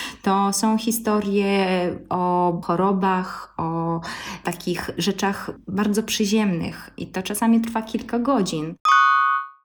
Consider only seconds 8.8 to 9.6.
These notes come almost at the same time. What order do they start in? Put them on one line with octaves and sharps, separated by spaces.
D#6 C#6 F#6